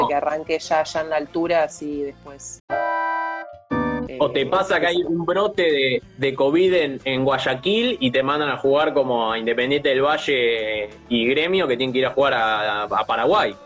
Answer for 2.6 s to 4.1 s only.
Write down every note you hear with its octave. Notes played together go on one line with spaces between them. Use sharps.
E4 D5 D#5 F5 G5 B5
D#2 B3 D4 D#4 D5 D6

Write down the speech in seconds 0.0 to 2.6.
de que arranque ya, ya en la altura, así después.